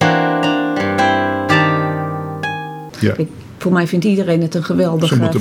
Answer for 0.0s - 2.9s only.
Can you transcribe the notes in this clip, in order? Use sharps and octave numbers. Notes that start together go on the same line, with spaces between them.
E3 A#3 C4 D4 F#4
D4 A#5
G2 G3
C4 E4 G5
D#3 G4 D5 A5 A#5
G#5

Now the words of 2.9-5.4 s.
Ja, ja. Ik, voor mij vindt iedereen het een geweldig Ze eh, verhaal.